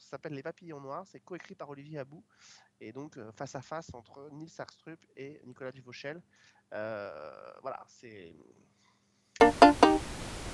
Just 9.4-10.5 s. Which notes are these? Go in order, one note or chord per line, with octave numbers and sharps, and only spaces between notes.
A#3 D4
D4 F4
D#4 G4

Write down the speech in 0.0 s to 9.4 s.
Ça s'appelle Les Papillons Noirs, c'est coécrit par Olivier Abou, et donc face à face entre Nils Arstrup et Nicolas Duvauchel. Voilà, c'est